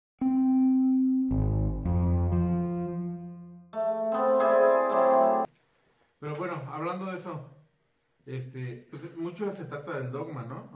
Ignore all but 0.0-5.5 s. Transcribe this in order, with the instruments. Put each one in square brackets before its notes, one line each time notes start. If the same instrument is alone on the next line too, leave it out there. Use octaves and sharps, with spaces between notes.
[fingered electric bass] C4
G#1
F2
F3
[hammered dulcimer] A3
B3 C4
E4 G#4 C5 D5
F#3 A3 C4 G4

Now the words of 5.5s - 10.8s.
Pero bueno, hablando de eso, este, pues mucho se trata del dogma, ¿no?